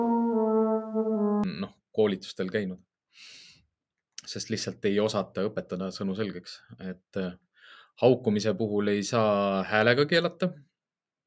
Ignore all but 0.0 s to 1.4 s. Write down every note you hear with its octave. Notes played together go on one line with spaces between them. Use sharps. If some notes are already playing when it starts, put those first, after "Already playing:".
Already playing: A#3
A3
A3
A3
G#3